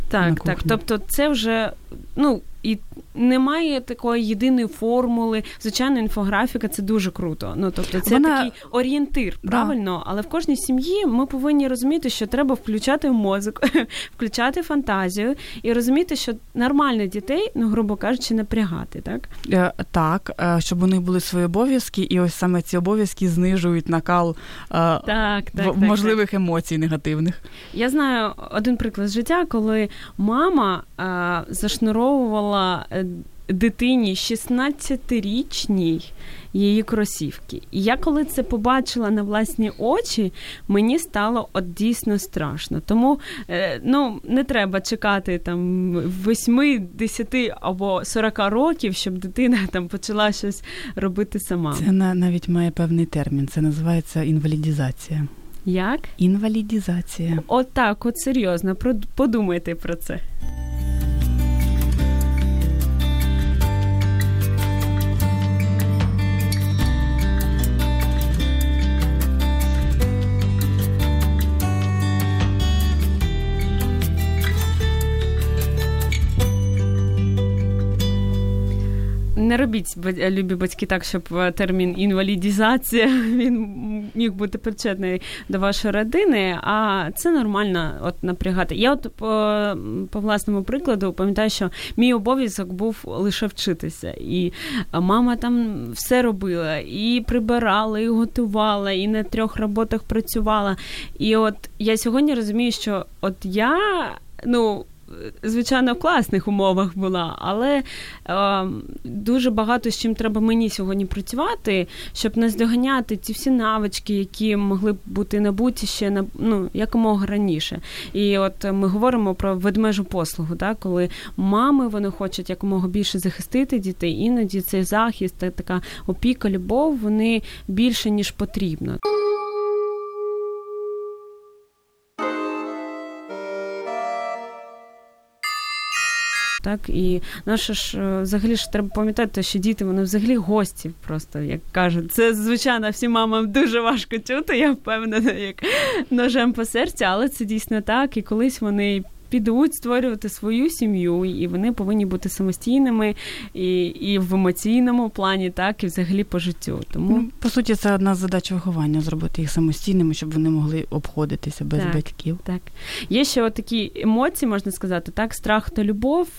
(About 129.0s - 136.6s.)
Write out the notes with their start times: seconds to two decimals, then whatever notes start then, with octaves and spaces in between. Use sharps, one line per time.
129.03 G#4 D6
132.19 D#4 F#4 G#4 C5 A5 E6
132.66 E5
133.29 G3 A#4
133.86 A#3 D5 E5
135.43 D6 D#6 A6 C7
135.92 F6 A#6 B6 D#7 F7
136.33 G#6 C7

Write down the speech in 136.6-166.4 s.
Так? І наше ж е, взагалі ж треба пам'ятати, що діти вони взагалі гості, просто як кажуть, це звичайно звичайно, всім мамам дуже важко чути, я впевнена, як ножем по серцю, але це дійсно так. І колись вони. Підуть створювати свою сім'ю, і вони повинні бути самостійними і і в емоційному плані, так і взагалі по життю. Тому ну, по суті, це одна з задач виховання зробити їх самостійними, щоб вони могли обходитися без так, батьків. Так є ще от такі емоції, можна сказати, так, страх та любов.